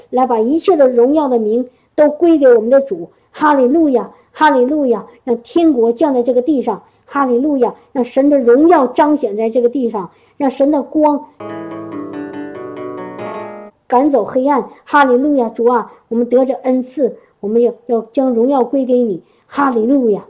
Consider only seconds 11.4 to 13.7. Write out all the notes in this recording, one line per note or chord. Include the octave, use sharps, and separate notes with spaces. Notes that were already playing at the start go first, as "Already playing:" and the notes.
Already playing: A2 G#3
E3
A2
G2
D3
D3
B2
B2
F#3
A#2 G#3
A3
G#3
A#2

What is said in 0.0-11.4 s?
来把一切的荣耀的名都归给我们的主。哈利路亚！哈利路亚！让天国降在这个地上。哈利路亚！让神的荣耀彰显在这个地上，让神的光